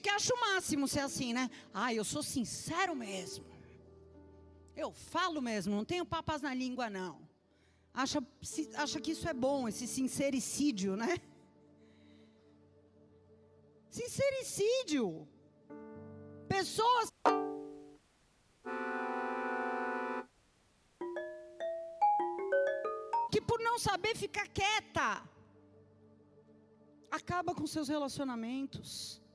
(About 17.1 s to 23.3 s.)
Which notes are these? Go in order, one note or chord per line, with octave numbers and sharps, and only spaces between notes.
D3 D#4 G4
B3 C4 F#4 G4 A4 B4
F4
D#5
E5
G#5
F4
G4
C#5
D#5
A4
A#5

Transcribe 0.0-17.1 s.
que acha o máximo ser assim, né? Ah, eu sou sincero mesmo. Eu falo mesmo, não tenho papas na língua, não. Acha, acha que isso é bom, esse sincericídio, né? Sincericídio. Pessoas